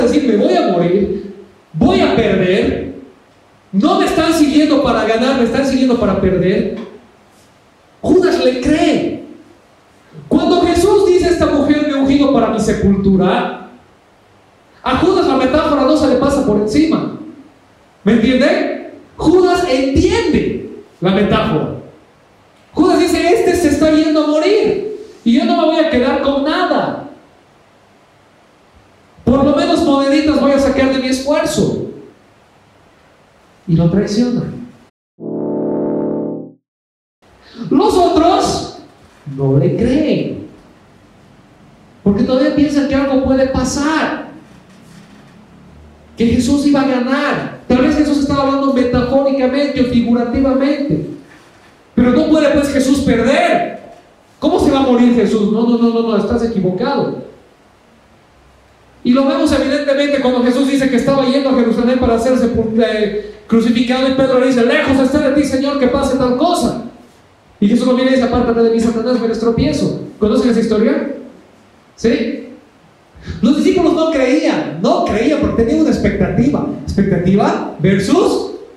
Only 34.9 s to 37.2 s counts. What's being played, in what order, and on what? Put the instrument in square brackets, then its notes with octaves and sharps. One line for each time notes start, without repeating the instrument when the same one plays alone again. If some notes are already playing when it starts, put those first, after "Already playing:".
[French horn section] B2 E3 A3 C4 D4 F#4